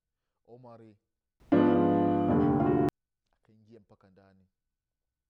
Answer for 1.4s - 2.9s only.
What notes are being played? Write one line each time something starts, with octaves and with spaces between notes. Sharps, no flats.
G#2 F3 B3 D4 F4
F1 D#2 D3
F4
F#4